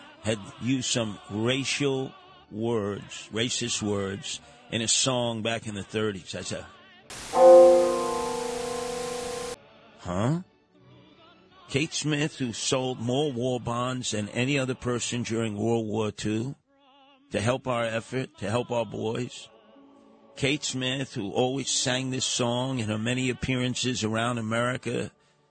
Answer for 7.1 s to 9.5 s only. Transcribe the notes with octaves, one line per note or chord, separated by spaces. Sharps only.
D#3 F3 B3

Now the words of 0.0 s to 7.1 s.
had used some racial words, racist words, in a song back in the 30s. I said,